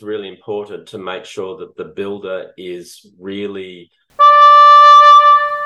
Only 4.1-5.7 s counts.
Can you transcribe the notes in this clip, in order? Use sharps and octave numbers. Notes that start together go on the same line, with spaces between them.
D5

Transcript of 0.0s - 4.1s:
really important to make sure that the builder is really